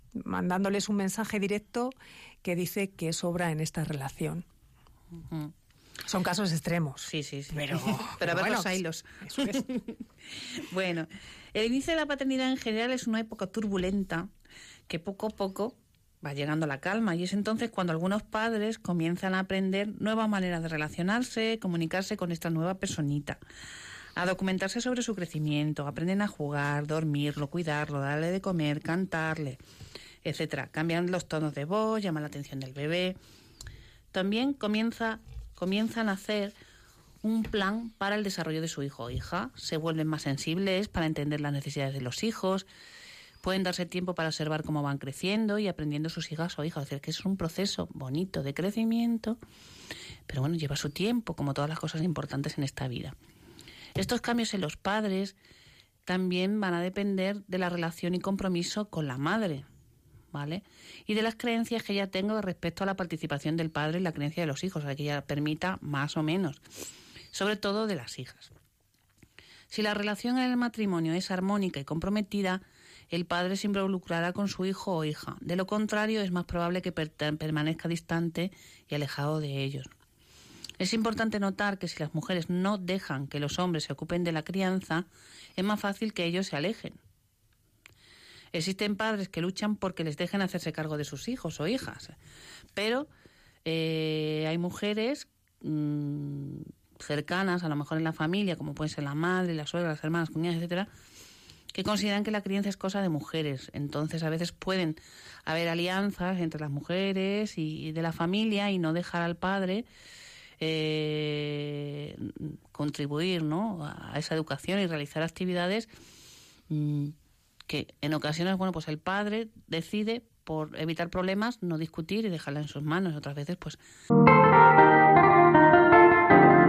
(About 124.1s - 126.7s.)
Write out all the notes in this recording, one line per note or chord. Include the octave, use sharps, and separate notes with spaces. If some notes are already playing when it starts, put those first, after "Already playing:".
Already playing: D#3 G3 A#3
A4 C5
A4
G4 A#4
D#4 G4
F4
G4
F4
D#4
F4
F4 A4
F4
D3 F3 A3 C4 D#4 G4
F4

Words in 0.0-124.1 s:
mandándoles un mensaje directo que dice que sobra en esta relación. Son casos extremos. Sí, sí, sí. Pero, pero a ver los hilos. bueno, el inicio de la paternidad en general es una época turbulenta que poco a poco va llegando la calma y es entonces cuando algunos padres comienzan a aprender nuevas maneras de relacionarse, comunicarse con esta nueva personita, a documentarse sobre su crecimiento, aprenden a jugar, dormirlo, cuidarlo, darle de comer, cantarle, etcétera. Cambian los tonos de voz, llama la atención del bebé. También comienza, comienzan a hacer un plan para el desarrollo de su hijo o hija. Se vuelven más sensibles para entender las necesidades de los hijos, pueden darse tiempo para observar cómo van creciendo y aprendiendo sus hijas o hijas. Es decir, que es un proceso bonito de crecimiento, pero bueno, lleva su tiempo, como todas las cosas importantes en esta vida. Estos cambios en los padres también van a depender de la relación y compromiso con la madre, ¿vale? Y de las creencias que ella tenga respecto a la participación del padre en la creencia de los hijos, o sea, que ella permita más o menos, sobre todo de las hijas. Si la relación en el matrimonio es armónica y comprometida, el padre se involucrará con su hijo o hija. De lo contrario, es más probable que permanezca distante y alejado de ellos. Es importante notar que si las mujeres no dejan que los hombres se ocupen de la crianza, es más fácil que ellos se alejen. Existen padres que luchan porque les dejen hacerse cargo de sus hijos o hijas, pero eh, hay mujeres mm, cercanas, a lo mejor en la familia, como pueden ser la madre, la suegra, las hermanas, cuñadas, etcétera, que consideran que la crianza es cosa de mujeres. Entonces, a veces pueden haber alianzas entre las mujeres y, de la familia y no dejar al padre eh, contribuir ¿no? a esa educación y realizar actividades mm, que en ocasiones, bueno, pues el padre decide por evitar problemas no discutir y dejarla en sus manos. Otras veces, pues